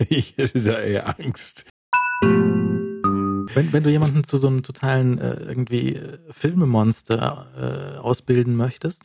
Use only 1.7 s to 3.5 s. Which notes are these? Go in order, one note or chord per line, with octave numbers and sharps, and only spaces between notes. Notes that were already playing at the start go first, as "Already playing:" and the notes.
B5 F#6 E7
G#2 B2 F3 A3 G4
G2 D#6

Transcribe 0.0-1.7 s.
das ist ja eher Angst.